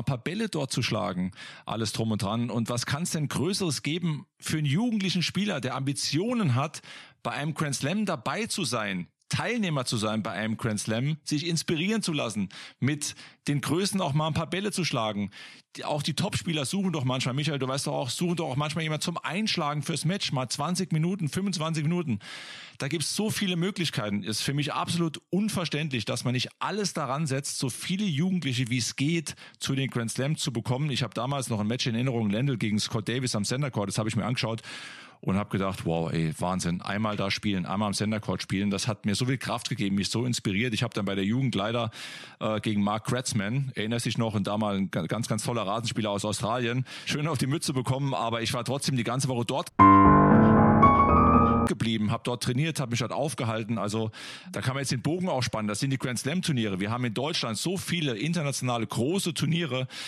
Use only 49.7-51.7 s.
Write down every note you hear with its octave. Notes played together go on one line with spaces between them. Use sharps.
G2 C6
G1
A2
A1
E2 C#6
C#6
E1 D#6
D6
D6
A#2 D#6